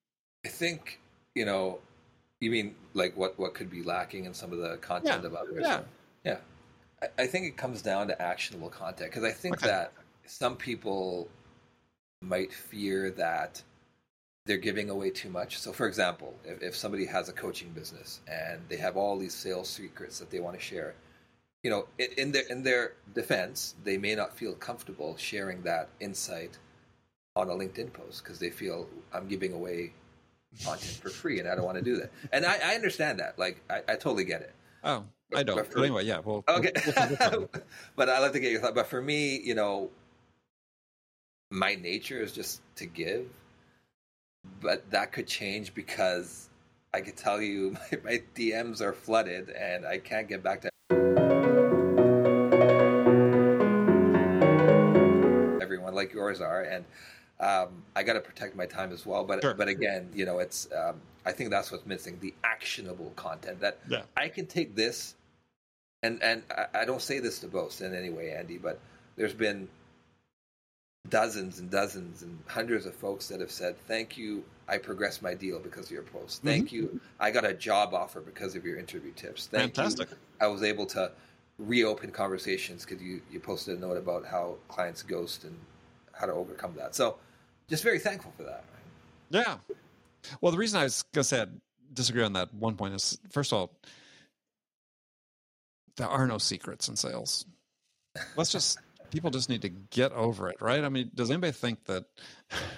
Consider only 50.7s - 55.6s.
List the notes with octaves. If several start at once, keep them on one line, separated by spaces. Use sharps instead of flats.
F#2 B4
C#3 D#5
C#5
B3 B4
C#5
F#2
B2 D#5
B3 C#5
B2 C#5
D#5
C#5
B3 C#5
B2
B3
G#3
F#2
F#2
D#3 C#5
B4
G#3 C#5
F#2 C#5
B3 G#4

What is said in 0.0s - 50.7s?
I think you know. You mean like what what could be lacking in some of the content Yeah, of others? yeah. yeah. I, I think it comes down to actionable content because I think Okay. that some people might fear that they're giving away too much. So, for example, if, if somebody has a coaching business and they have all these sales secrets that they want to share, you know, in, in their in their defense, they may not feel comfortable sharing that insight on a LinkedIn post because they feel I'm giving away content for free and I don't want to do that. And I, I understand that. Like, I, I totally get it. Oh, I don't. But for- But anyway, yeah. Well, Okay. we'll- but I'd like to get your thought. But for me, you know, my nature is just to give. But that could change because I could tell you my, my DMs are flooded and I can't get back to